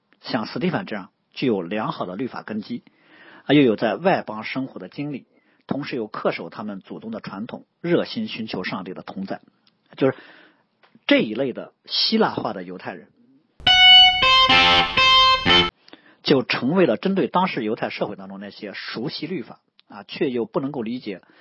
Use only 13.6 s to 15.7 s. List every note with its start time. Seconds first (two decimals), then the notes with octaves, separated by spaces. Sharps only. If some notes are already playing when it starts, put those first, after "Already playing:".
13.67 F#5
14.23 C5
14.49 C4 A4
14.98 C5
15.46 F2 A4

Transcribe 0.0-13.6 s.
像斯蒂凡这样具有良好的律法根基啊，又有在外邦生活的经历，同时又恪守他们祖宗的传统，热心寻求上帝的同在，就是。这一类的希腊化的犹太人，